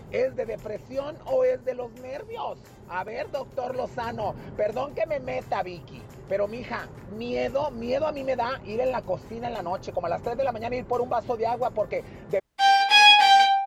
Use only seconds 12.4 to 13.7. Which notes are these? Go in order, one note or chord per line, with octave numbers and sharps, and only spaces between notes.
G5
G#5
G5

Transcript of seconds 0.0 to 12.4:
¿Es de depresión o es de los nervios? A ver, doctor Lozano, perdón que me meta, Vicky. Pero mija, miedo, miedo a mí me da ir en la cocina en la noche, como a las 3 de la mañana, ir por un vaso de agua, porque de